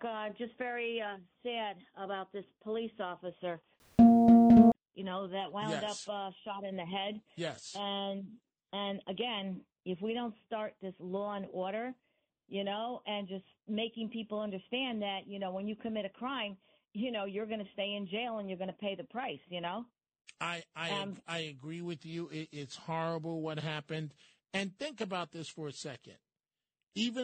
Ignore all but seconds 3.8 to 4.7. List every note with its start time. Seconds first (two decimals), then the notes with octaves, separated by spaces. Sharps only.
3.99 A#3
4.28 A#3
4.50 A#3
4.57 A3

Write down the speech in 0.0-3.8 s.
Uh, just very uh, sad about this police officer.